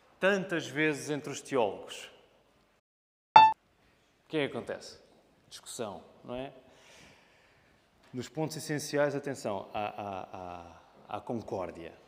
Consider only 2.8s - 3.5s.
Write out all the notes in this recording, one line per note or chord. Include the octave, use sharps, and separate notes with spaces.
A5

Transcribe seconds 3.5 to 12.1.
O que é que acontece? Discussão não é? Nos pontos essenciais, atenção, há, há, há, há concórdia,